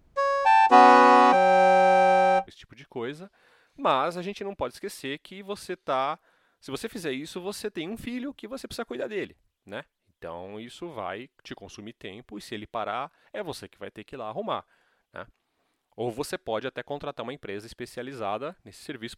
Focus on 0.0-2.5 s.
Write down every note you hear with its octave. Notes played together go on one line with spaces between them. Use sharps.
C#5
G5 A5
B3 C#4 F#4 B4
F#3 G5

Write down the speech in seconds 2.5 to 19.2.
esse tipo de coisa, mas a gente não pode esquecer que você está, se você fizer isso, você tem um filho que você precisa cuidar dele, né? Então isso vai te consumir tempo e se ele parar, é você que vai ter que ir lá arrumar, né? Ou você pode até contratar uma empresa especializada nesse serviço